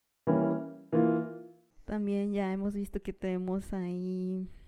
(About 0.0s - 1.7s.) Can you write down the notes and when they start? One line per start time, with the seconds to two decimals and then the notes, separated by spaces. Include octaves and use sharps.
0.27 E3 G3 A#3 C#4 E4
0.92 E3 A#3 F4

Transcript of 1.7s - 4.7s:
También ya hemos visto que tenemos ahí